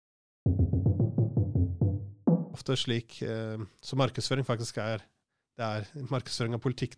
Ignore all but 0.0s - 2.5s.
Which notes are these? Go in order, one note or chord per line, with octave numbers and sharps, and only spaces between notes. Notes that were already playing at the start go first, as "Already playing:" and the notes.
F2
E2
F2
G2
A2
A2
G2
F2
G2
E3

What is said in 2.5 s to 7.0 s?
er ofte slik eh, Så markedsføring faktisk er det er markedsføring av politikk